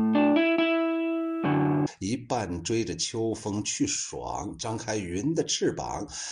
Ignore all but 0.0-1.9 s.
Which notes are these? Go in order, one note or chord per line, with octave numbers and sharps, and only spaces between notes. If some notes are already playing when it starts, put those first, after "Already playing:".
Already playing: A2 A3
D4
E4
E4
F#2 D3 F#3